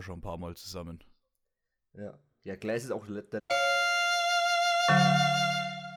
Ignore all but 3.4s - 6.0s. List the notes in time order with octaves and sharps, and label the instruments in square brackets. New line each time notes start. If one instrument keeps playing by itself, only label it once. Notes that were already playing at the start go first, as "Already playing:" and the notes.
[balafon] C#5 [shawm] F5
[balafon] D3 F#3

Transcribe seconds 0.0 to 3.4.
schon ein paar Mal zusammen. Ja. Ja, Glass ist auch der